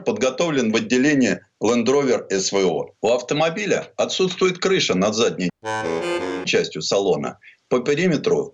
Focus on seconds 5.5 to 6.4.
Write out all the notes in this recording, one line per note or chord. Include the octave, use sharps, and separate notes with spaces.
A2
E2
F3
F#2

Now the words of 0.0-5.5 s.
подготовлен в отделении Land Rover SVO. У автомобиля отсутствует крыша над задней